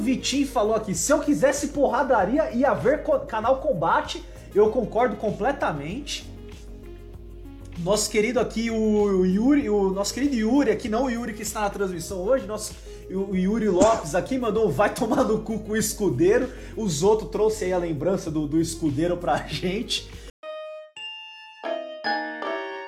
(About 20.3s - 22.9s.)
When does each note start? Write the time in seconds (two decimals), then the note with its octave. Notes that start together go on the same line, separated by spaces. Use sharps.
20.43 D#5
20.97 A5 F7
21.64 C4 E4 F4 D#5
22.04 F3 A#3 D#4 G#5 F#6 G#6 A6
22.42 E4 G4 C#5 D5 A#5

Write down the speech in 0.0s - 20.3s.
Vitinho falou aqui: se eu quisesse porradaria, ia ver canal Combate. Eu concordo completamente. Nosso querido aqui, o Yuri, o nosso querido Yuri, aqui não o Yuri que está na transmissão hoje, nosso, o Yuri Lopes aqui mandou vai tomar no cu com o escudeiro. Os outros trouxe aí a lembrança do, do escudeiro pra gente.